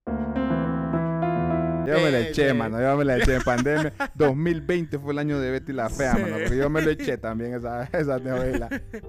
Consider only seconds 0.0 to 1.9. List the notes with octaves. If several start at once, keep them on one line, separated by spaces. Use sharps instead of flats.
D2 A#3
C4
E3
C4
E3 E4
F4
E2
E4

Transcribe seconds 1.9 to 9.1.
Yo me la eché, mano. Yo me la eché en pandemia. 2020 fue el año de Betty la Fea, Sí. mano. Porque yo me lo eché también esa, esa novela.